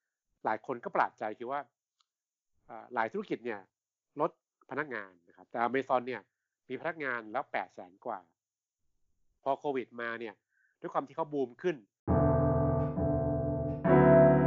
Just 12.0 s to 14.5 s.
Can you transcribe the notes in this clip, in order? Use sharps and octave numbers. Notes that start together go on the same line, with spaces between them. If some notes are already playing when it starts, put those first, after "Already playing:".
E1 D2 D3
E1 D2 D3
D2 C#3 F#3 B3 E4